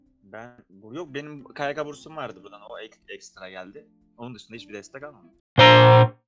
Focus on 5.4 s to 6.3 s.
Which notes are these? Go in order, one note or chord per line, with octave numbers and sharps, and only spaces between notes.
A#2 C5 A#5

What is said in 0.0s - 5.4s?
Ben yok benim KYK bursum vardı buradan o ek- ekstra geldi. Onun dışında hiçbir destek almadım.